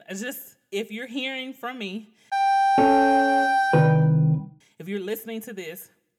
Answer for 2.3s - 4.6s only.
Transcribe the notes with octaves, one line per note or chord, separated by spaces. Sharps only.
G5
C#4 A4
C2 D#3 B4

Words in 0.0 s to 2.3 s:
It's just if you're hearing from me,